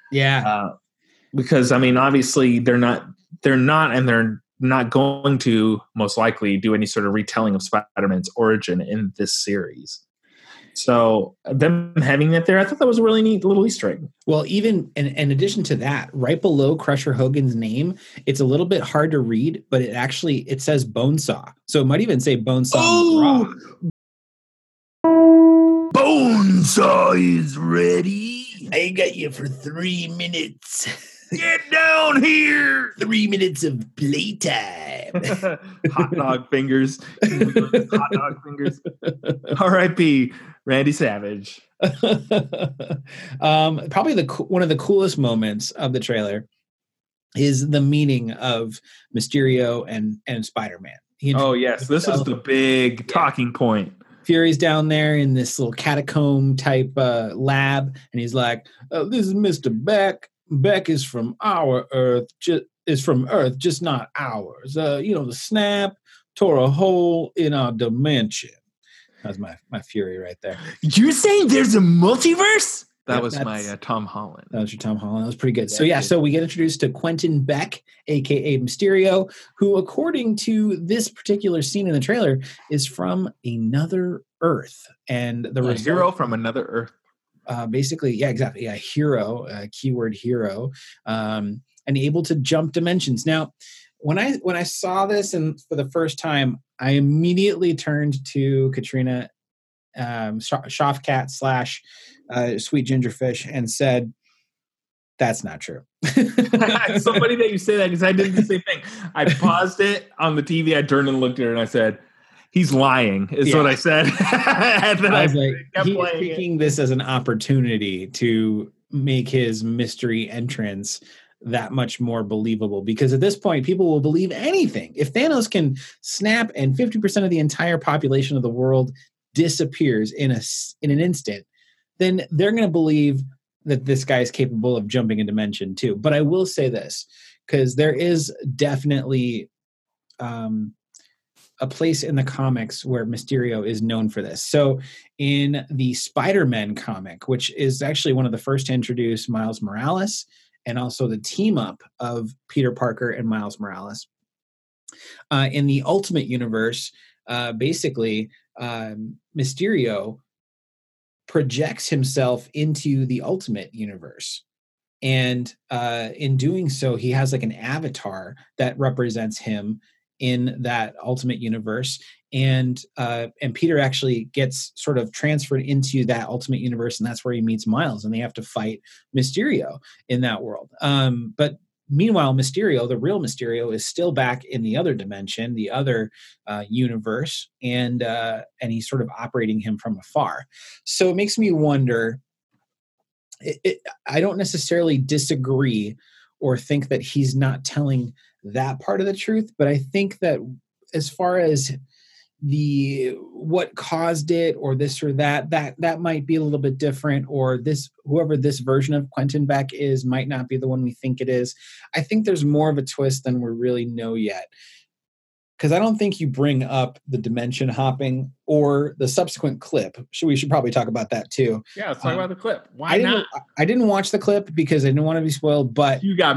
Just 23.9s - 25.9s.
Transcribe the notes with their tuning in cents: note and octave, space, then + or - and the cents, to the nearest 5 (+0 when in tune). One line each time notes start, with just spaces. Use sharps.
E4 -20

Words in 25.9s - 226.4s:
Bonesaw is ready. I got you for three minutes. Get down here. three minutes of playtime. Hot dog fingers. Hot dog fingers. R.I.P. Randy Savage. um, probably the one of the coolest moments of the trailer is the meeting of Mysterio and and Spider Man. Oh yes, this is the big talking point. Fury's down there in this little catacomb type uh, lab, and he's like, oh, "This is Mister Beck. Beck is from our Earth, just is from Earth, just not ours. Uh, you know, the snap tore a hole in our dimension." That's my my Fury right there. You're saying there's a multiverse? That Yep, was my uh, Tom Holland. That was your Tom Holland. That was pretty good. So Yeah, yeah, so we get introduced to Quentin Beck, aka Mysterio, who, according to this particular scene in the trailer, is from another Earth, and the a result- hero from another Earth. uh, basically, yeah, exactly, yeah, hero, uh, keyword hero, um, and able to jump dimensions. Now, when I when I saw this and for the first time, I immediately turned to Katrina um, Shofcat slash uh, Sweet Gingerfish and said, "That's not true." it's so funny that you say that because I did the same thing. I paused it on the TV. I turned and looked at her and I said, "He's lying," is Yeah. what I said. and then I I, like, he's it. taking this as an opportunity to make his mystery entrance that much more believable. Because at this point people will believe anything. If thanos can snap and 50% of the entire population of the world disappears in a in an instant then they're going to believe that this guy is capable of jumping a dimension too. But i will say this because there is definitely um a place in the comics where Mysterio is known for this. So, in the Spider Man comic, which is actually one of the first to introduce Miles Morales and also the team up of Peter Parker and Miles Morales, uh, in the Ultimate Universe, uh, basically, um, Mysterio projects himself into the Ultimate Universe. And uh, in doing so, he has like an avatar that represents him in that ultimate universe and uh and peter actually gets sort of transferred into that ultimate universe and that's where he meets miles and they have to fight mysterio in that world. Um but meanwhile mysterio the real mysterio is still back in the other dimension the other uh, universe and uh and he's sort of operating him from afar. So it makes me wonder it, it, i don't necessarily disagree or think that he's not telling that part of the truth but i think that as far as the what caused it or this or that that that might be a little bit different or this whoever this version of quentin beck is might not be the one we think it is. I think there's more of a twist than we really know yet because i don't think you bring up the dimension hopping or the subsequent clip should we should probably talk about that too Yeah, let's talk Um, about the clip. i Why didn't not? i didn't watch the clip because i didn't want to be spoiled but You got